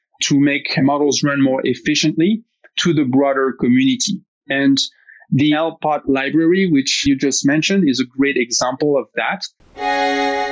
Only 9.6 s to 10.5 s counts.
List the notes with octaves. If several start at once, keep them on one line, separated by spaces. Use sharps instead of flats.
C#4 G#4 F#5 A#6 C7